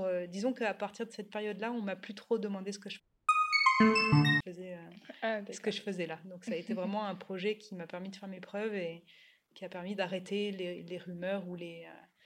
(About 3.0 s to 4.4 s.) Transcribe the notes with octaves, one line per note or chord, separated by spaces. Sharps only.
D#6
C#7
C6
A3
E7
D3
A#6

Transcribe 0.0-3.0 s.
Euh, disons qu'à partir de cette période-là, on m'a plus trop demandé ce que je